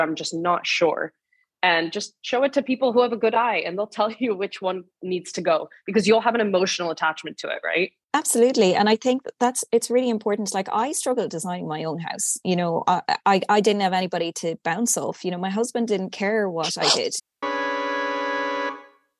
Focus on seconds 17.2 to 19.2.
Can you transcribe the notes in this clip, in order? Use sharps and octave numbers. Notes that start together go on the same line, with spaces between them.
C#4 D4 G#4 B4 C#5 B5